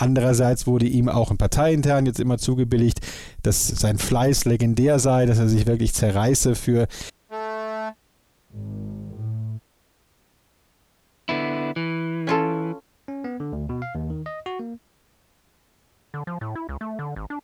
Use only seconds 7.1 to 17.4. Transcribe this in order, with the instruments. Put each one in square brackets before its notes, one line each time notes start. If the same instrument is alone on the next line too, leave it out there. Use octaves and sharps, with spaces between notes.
[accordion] A3
[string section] G#1
A2
[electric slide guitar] D3 B3 E4
E3
[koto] C#4 F4 A4
[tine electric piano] C#4
B3
D3
D2
B2
F5
D#2
D#3
D#5
F#4
A#3
[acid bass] D3
F3
A2
E4
C#2
A3
D3
G#1
D4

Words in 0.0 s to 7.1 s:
Andererseits wurde ihm auch im Parteiintern jetzt immer zugebilligt, dass sein Fleiß legendär sei, dass er sich wirklich zerreiße für